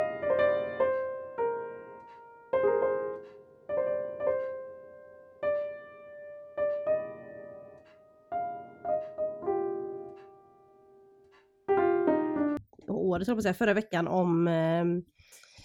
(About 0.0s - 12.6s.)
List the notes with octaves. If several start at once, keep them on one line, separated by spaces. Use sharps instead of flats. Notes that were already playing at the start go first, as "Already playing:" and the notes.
Already playing: D#5 F5
D5
C5
D5
C5
A#4
C5
G#4
A#4
C5
D5
C5
D5
D5
C5
D5
D5
D#5
F5
F5
D#5
D#5
F4
G4
G4
F4
D#4
D4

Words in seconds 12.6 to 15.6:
året, jag på säga, förra veckan om ehm,